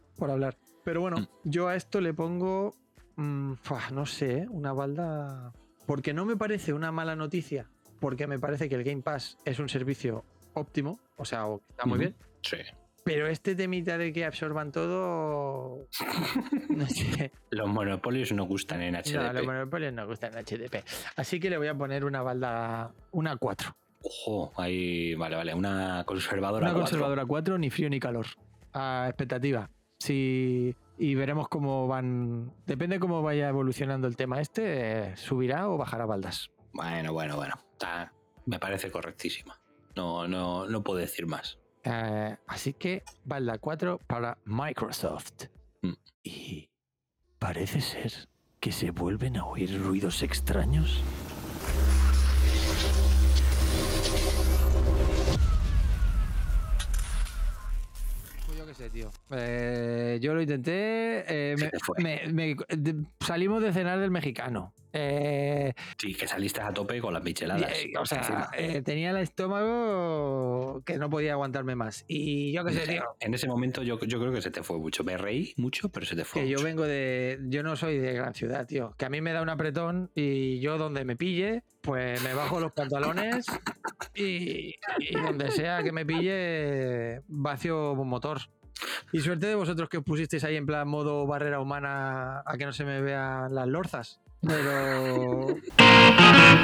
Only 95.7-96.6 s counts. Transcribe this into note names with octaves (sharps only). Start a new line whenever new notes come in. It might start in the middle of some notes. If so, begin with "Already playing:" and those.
A#3 C5
F3 G#4
E3 C#4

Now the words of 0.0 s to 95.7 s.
por hablar. Pero bueno, Mm. yo a esto le pongo, mm, no sé, eh, una balda... Porque no me parece una mala noticia, porque me parece que el Game Pass es un servicio óptimo, o sea, o que está muy bien. Sí. Pero este temita de que absorban todo. No sé. Los monopolios no gustan en HDP. No, los monopolios no gustan en HDP. Así que le voy a poner una balda. Una 4. Ojo, ahí, vale, vale, una conservadora. Una cuatro. conservadora 4, ni frío ni calor. A expectativa. Si. Y veremos cómo van. Depende cómo vaya evolucionando el tema este, eh, subirá o bajará baldas. Bueno, bueno, bueno. Está- me parece correctísima. No, no, no puedo decir más. Eh, así que balda 4 para Microsoft. Mm. Y parece ser que se vuelven a oír ruidos extraños. Yo qué sé, tío. Eh, yo lo intenté. eh, Se me- te fue. me- me- de- salimos de cenar del mexicano. Eh, Sí, que saliste a tope con las micheladas. o sea, eh, tenía el estómago que no podía aguantarme más. Y yo qué sé, tío. En ese momento yo, yo creo que se te fue mucho. Me reí mucho, pero se te fue Que yo mucho. vengo de. Yo no soy de gran ciudad, tío. Que a mí me da un apretón y yo donde me pille, pues me bajo los pantalones y, y donde sea que me pille, vacío un motor. Y suerte de vosotros que os pusisteis ahí en plan modo barrera humana a que no se me vean las lorzas. Pero